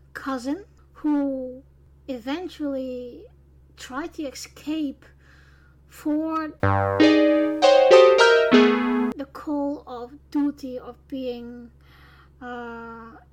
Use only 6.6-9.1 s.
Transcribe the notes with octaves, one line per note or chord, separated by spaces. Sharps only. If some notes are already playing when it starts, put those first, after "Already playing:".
G2
D#4 G#4 D5
C5 C#5 D#5 F#5 G5
F#4 G4 A4 C5 A5 D#6
A#4 D#5 E5 A#5 F6 G6
A3 B3 G#4